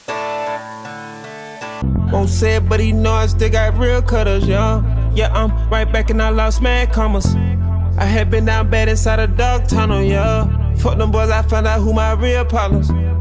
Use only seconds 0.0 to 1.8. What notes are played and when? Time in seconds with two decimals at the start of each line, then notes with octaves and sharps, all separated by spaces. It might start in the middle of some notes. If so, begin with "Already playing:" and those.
0.08 A2 A3 D4
0.47 A2
0.85 D3
1.24 A3
1.61 A2 A3 D4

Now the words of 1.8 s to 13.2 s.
Won't say it, but he know I still got real cutters, yeah. Yeah, I'm right back and I lost mad commas. I had been down bad inside a dog tunnel, yeah. Fuck them boys, I found out who my real problems.